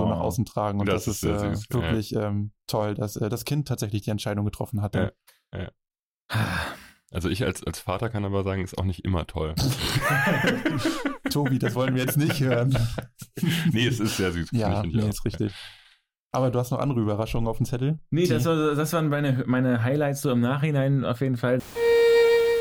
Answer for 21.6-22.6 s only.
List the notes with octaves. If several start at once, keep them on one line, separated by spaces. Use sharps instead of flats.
A#4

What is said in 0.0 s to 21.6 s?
so nach Oh. außen tragen. Und Das das, ist äh, süß, wirklich ähm, toll, dass äh, das Kind tatsächlich die Entscheidung getroffen hatte. Also ich als, als Vater kann aber sagen, ist auch nicht immer toll. Tobi, das wollen wir jetzt nicht hören. nee, es ist sehr süß. Ja, nee, auch. ist richtig. Aber du hast noch andere Überraschungen auf dem Zettel? Nee, das, war, das waren meine, meine Highlights so im Nachhinein auf jeden Fall.